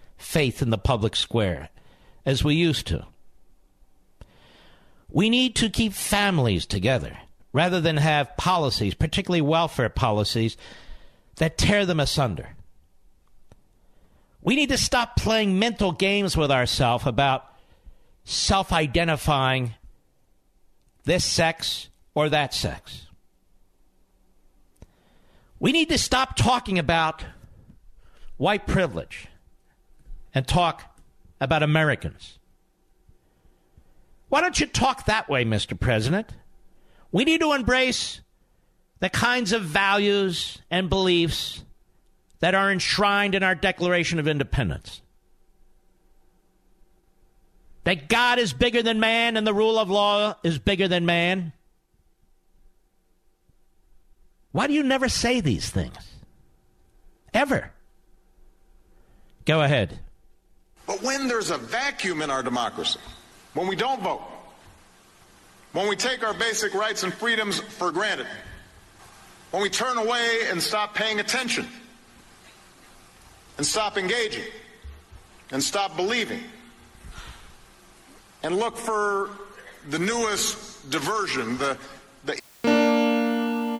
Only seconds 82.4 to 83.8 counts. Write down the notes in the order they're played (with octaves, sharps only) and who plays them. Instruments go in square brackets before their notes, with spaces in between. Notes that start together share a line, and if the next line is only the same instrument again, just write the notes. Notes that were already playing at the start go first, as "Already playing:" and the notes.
[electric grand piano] A#3 D4